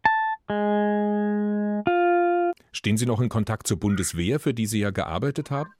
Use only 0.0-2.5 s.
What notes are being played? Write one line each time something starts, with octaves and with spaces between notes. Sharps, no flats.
A5
G#3
F4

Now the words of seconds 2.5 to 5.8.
Stehen Sie noch in Kontakt zur Bundeswehr, für die Sie ja gearbeitet haben?